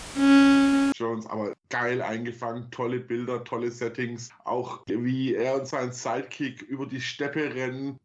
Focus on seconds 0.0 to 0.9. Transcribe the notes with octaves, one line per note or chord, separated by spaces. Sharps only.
C#4